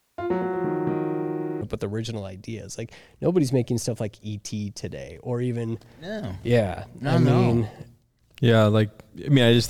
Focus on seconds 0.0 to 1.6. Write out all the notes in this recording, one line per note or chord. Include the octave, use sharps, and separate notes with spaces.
F4
F#3
F#3
F3
D#3
D#3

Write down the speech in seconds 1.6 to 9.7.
up with original ideas. Like nobody's making stuff like ET today, or even no. yeah. No, I no. mean, Yeah, like I mean, I just